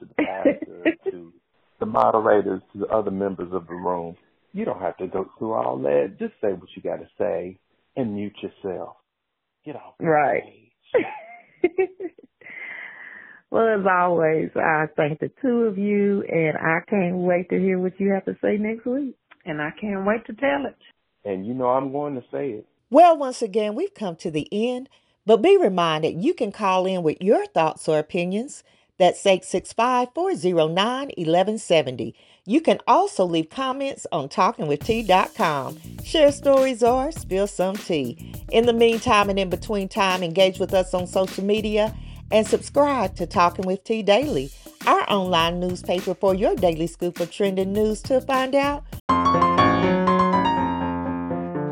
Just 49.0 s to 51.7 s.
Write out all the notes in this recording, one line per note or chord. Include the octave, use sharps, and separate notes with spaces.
F2 C6
C#6
F3
C6
A1 C#6
F#3
F#3 C6
C6
A1 B5
A#5
F2
F2
F2
F3
D3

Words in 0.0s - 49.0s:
to the pastor, to the moderators, to the other members of the room. You don't have to go through all that. Just say what you got to say and mute yourself. Get off. Right. well, as always, I thank the two of you, and I can't wait to hear what you have to say next week. And I can't wait to tell it. And you know I'm going to say it. Well, once again, we've come to the end, but be reminded you can call in with your thoughts or opinions. That's 865 409 1170. You can also leave comments on talkingwitht.com. Share stories or spill some tea. In the meantime and in between time, engage with us on social media and subscribe to Talking with T Daily, our online newspaper for your daily scoop of trending news to find out